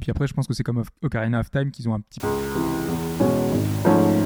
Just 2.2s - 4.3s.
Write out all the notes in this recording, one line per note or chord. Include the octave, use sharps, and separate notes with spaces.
C#2
C3 E3
E2
B2 G#3 C#4
G#1
G#2 F3 A3 C#4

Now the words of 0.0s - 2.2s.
Puis après, je pense que c'est comme Oc- Ocarina of Time qu'ils ont un petit